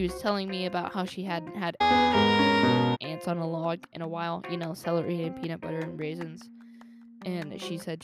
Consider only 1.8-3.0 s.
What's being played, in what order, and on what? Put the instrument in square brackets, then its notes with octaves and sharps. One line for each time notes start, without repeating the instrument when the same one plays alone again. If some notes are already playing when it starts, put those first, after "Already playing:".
Already playing: [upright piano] E2 [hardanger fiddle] G#4
[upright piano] B3
[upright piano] G#2 [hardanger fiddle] A#4
[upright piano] C#4
B2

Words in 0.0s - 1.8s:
was telling me about how she hadn't had